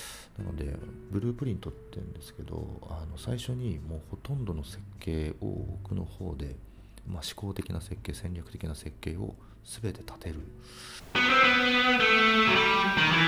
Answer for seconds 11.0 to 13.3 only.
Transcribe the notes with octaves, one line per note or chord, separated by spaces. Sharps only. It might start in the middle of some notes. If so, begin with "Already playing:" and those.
B3
C4
B3
A3
F#3
G3
D#3
E3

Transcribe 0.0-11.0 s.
なのでブループリントって言うんですけどあの最初にもうほとんどの設計を僕の方で、まあ、思考的な設計戦略的な設計を全て立てるっ